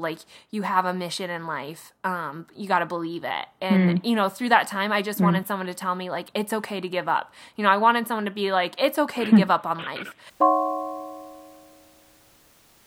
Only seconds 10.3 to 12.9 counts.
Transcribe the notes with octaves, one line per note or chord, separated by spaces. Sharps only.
D#4 C#5 E5 F#5 C6 C#6